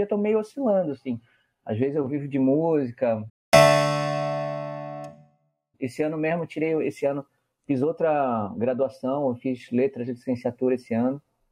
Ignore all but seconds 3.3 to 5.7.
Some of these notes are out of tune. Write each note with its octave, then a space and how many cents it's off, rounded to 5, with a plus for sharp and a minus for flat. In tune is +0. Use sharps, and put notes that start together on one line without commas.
D3 +0 A3 +0 E5 +0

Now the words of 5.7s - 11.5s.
Esse ano mesmo tirei, esse ano fiz outra graduação, fiz letras de licenciatura esse ano.